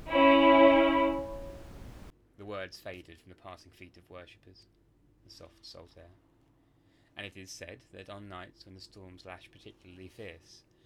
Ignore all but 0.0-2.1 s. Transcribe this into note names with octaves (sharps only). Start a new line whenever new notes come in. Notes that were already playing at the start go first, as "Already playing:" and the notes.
C#4 E4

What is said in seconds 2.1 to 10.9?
the words faded from the passing feet of worshippers, the soft salt air. And it is said that on nights when the storms lash particularly fierce,